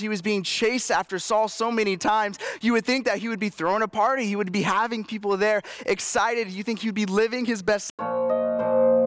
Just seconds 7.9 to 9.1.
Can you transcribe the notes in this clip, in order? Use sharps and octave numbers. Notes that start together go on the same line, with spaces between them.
A#2 F3 C#5
D#5
A#2 F3 C5